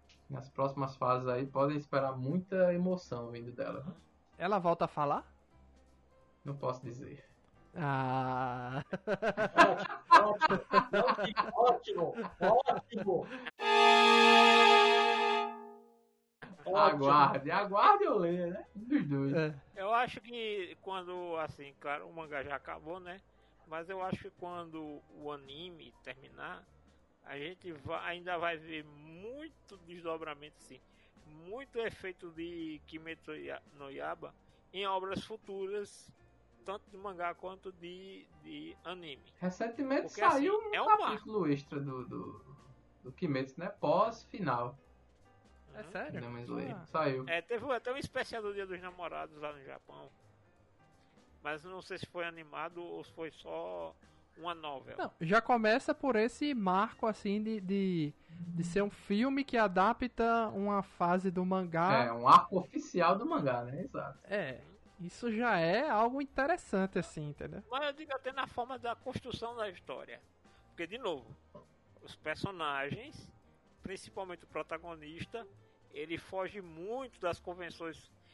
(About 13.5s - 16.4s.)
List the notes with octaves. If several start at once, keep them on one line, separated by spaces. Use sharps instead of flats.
A#3 G#4 A5